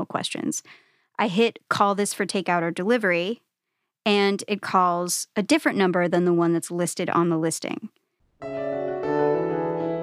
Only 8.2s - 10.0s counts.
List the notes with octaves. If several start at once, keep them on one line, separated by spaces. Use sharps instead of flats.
C#3 E5
D5
F#4
F#4
D3 A4
B4
E3 A4
G#4
E4